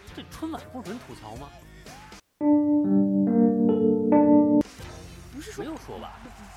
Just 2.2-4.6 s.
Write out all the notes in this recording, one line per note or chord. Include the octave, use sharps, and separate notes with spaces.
D4
G3
A#3
A4
D4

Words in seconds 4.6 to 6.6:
不是说没有说吧？